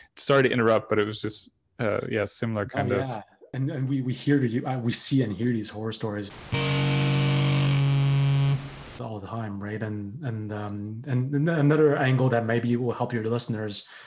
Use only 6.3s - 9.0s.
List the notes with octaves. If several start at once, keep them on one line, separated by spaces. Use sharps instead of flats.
C#3 A#4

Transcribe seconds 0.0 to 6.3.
sorry to interrupt, but it was just uh, yeah, similar kind oh, yeah. of and and we we hear the, uh, we see and hear these horror stories